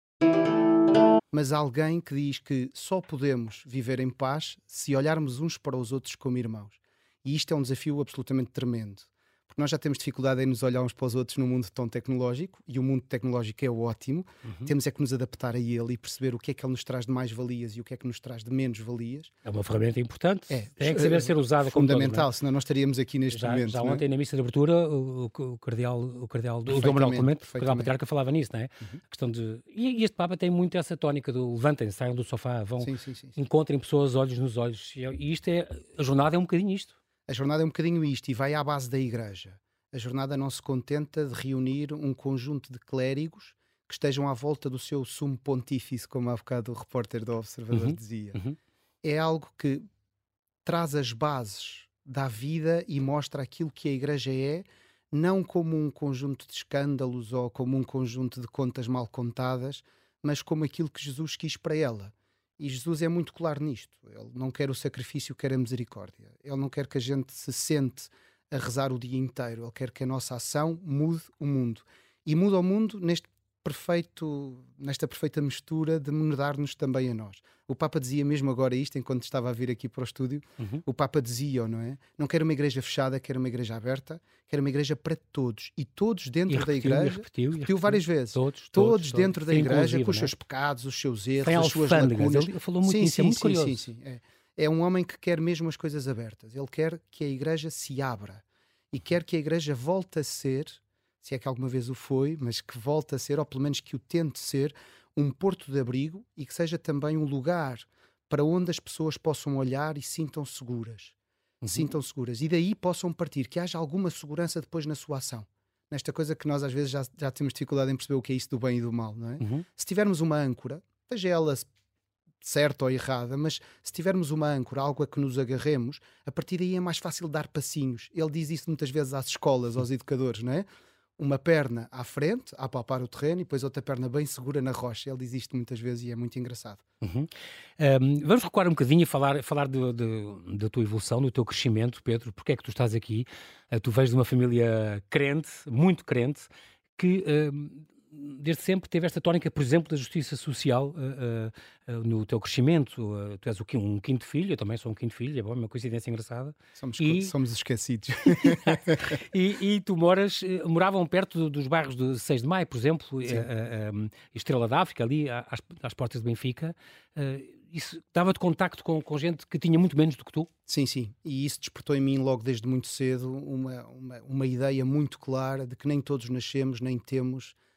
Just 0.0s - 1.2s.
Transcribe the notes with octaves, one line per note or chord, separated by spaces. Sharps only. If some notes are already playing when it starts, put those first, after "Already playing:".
E3 E4
G3 G4
A3 A4
G3
A3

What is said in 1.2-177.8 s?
mas alguém que diz que só podemos viver em paz se olharmos uns para os outros como irmãos. E isto é um desafio absolutamente tremendo porque nós já temos dificuldade em nos olhar uns para os outros num mundo tão tecnológico, e o mundo tecnológico é ótimo, uhum. temos é que nos adaptar a ele e perceber o que é que ele nos traz de mais valias e o que é que nos traz de menos valias. É uma ferramenta importante, é, tem que saber ser usada fundamental, como todo, senão nós estaríamos aqui neste já, momento. Já é? ontem é? na missa de abertura o, o cardeal, o cardeal, o Dom Manuel Clemente, o cardeal patriarca falava nisso, não é? Uhum. A questão de, e, este Papa tem muito essa tónica do levantem, saiam do sofá, vão, sim, sim, sim, encontrem pessoas olhos nos olhos, e isto é, a jornada é um bocadinho isto. A jornada é um bocadinho isto e vai à base da igreja a jornada não se contenta de reunir um conjunto de clérigos que estejam à volta do seu sumo pontífice, como há bocado o repórter do Observador uhum, dizia. Uhum. É algo que traz as bases da vida e mostra aquilo que a Igreja é, não como um conjunto de escândalos ou como um conjunto de contas mal contadas, mas como aquilo que Jesus quis para ela. E Jesus é muito claro nisto. Ele não quer o sacrifício, quer a misericórdia. Ele não quer que a gente se sente a rezar o dia inteiro. Ele quer que a nossa ação mude o mundo. E muda o mundo neste perfeito, nesta perfeita mistura de mudar-nos também a nós. O Papa dizia mesmo agora isto, enquanto estava a vir aqui para o estúdio, uhum. o Papa dizia, não é? Não quero uma igreja fechada, quero uma igreja aberta, quero uma igreja para todos. E todos dentro e repetiu, da igreja, repetiu, repetiu, repetiu várias vezes, todos, todos, todos dentro todos. da igreja, com os seus é? pecados, os seus erros, as suas lacunas. Ele falou muito sim, nisso, é sim, é muito sim, curioso. Sim, sim, é. é um homem que quer mesmo as coisas abertas. Ele quer que a igreja se abra e quer que a Igreja volte a ser, se é que alguma vez o foi, mas que volte a ser, ou pelo menos que o tente ser, um porto de abrigo e que seja também um lugar para onde as pessoas possam olhar e sintam seguras. Uhum. Sintam seguras. E daí possam partir, que haja alguma segurança depois na sua ação. Nesta coisa que nós às vezes já, já temos dificuldade em perceber o que é isso do bem e do mal, não é? Uhum. Se tivermos uma âncora, seja ela certa ou errada, mas se tivermos uma âncora, algo a que nos agarremos, a partir daí é mais fácil dar passinhos. Ele diz isso muitas vezes às escolas, aos educadores, não é? Uma perna à frente, a palpar o terreno, e depois outra perna bem segura na rocha. Ele diz isto muitas vezes e é muito engraçado. Uhum. Um, vamos recuar um bocadinho e falar, falar de, de, da tua evolução, do teu crescimento, Pedro. Porque é que tu estás aqui? Uh, tu vens de uma família crente, muito crente, que desde sempre teve esta tónica, por exemplo, da justiça social uh, uh, no teu crescimento. tu és o? Um quinto filho, eu também sou um quinto filho, é bom, é uma coincidência engraçada. Somos, e... somos esquecidos. e, e, tu moras, moravam perto dos bairros de 6 de Maio, por exemplo, Estrela da África, ali às, às portas de Benfica. isso dava-te contacto com, com gente que tinha muito menos do que tu? Sim, sim. E isso despertou em mim logo desde muito cedo uma, uma, uma ideia muito clara de que nem todos nascemos, nem temos